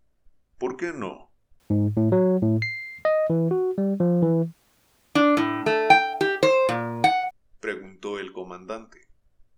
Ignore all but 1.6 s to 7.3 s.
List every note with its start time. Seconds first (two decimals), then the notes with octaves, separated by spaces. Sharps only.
1.70 G#2
1.97 A2
2.12 F#3
2.43 A2
2.62 C7
3.05 D#5
3.30 E3
3.51 F#4
3.78 G3
4.00 F3
4.22 E3
5.15 D4
5.37 A2
5.66 A3
5.90 G5
6.21 G4
6.43 C5
6.69 A#2
7.04 F#5